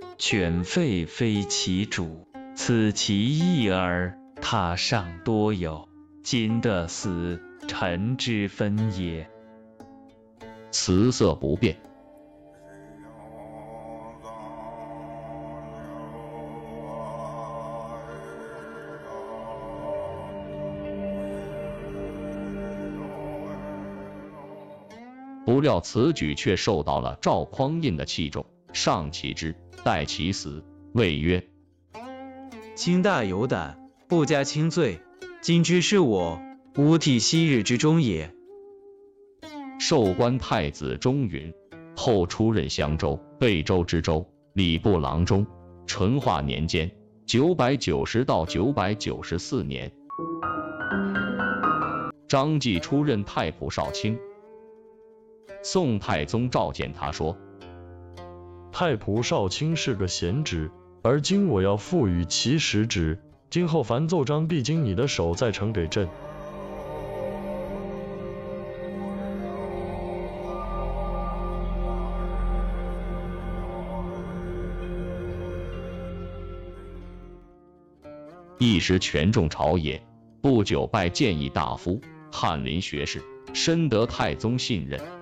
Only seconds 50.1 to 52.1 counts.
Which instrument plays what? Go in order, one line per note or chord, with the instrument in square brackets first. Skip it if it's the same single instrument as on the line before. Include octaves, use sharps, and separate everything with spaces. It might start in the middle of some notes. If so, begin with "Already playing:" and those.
Already playing: [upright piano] C#6
[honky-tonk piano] E3
[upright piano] D#6 F6
[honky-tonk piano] D#4
[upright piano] F#6
[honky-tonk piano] G3 [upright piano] F6 G6
[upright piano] F6 G6
[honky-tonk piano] B3
[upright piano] E6 F#6
[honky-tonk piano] D#3 [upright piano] D#6 F6
[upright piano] D6 E6